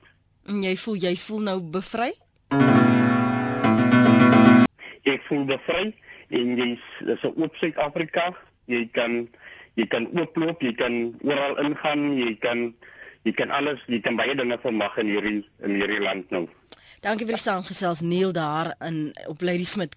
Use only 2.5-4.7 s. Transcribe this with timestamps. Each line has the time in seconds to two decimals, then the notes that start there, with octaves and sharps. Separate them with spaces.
2.51 C#3
2.60 B2
2.68 A2
2.75 B2
3.64 A2
3.78 B2
3.92 B2
4.06 A2
4.20 B2
4.32 A2
4.45 B2